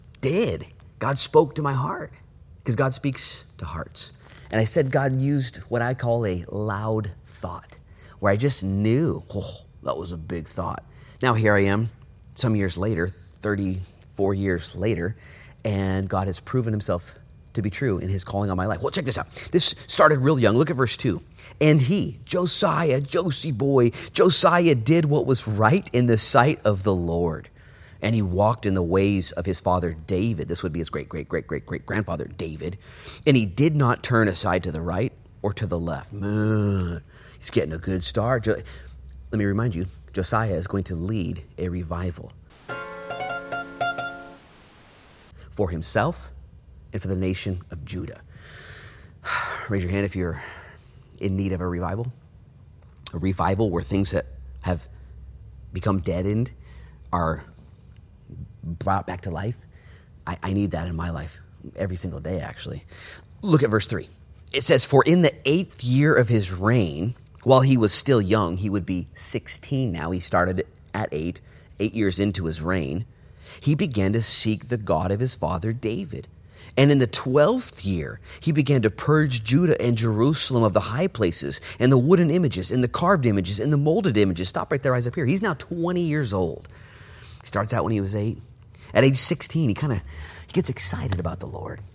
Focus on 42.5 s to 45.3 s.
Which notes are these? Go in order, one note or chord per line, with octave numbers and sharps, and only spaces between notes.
F3 A3 C#4 F5
F5
F#5
F5
F5
F5
F5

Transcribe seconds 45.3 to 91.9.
for himself and for the nation of Judah. raise your hand if you're in need of a revival. A revival where things that have become deadened are brought back to life. I, I need that in my life every single day, actually. Look at verse 3. It says, For in the eighth year of his reign, while he was still young, he would be 16 now. He started at eight, eight years into his reign. He began to seek the God of his father David. And in the twelfth year, he began to purge Judah and Jerusalem of the high places, and the wooden images, and the carved images, and the molded images. Stop right there, eyes up here. He's now 20 years old. He starts out when he was eight. At age 16, he kind of he gets excited about the Lord.